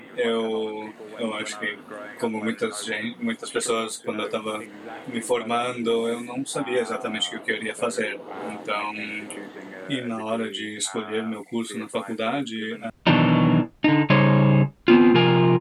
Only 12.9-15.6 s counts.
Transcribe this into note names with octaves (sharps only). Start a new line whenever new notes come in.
B2 D#3 E3 F#3 D4 D#4
D3 D#4
C#3 G3 D#4 C5 C#5
B3 C4 F4
C3 F3 F4 A#4 G#5